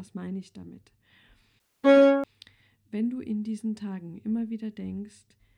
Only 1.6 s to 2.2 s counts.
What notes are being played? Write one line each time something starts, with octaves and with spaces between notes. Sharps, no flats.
C#4 C#5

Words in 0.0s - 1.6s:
Was meine ich damit?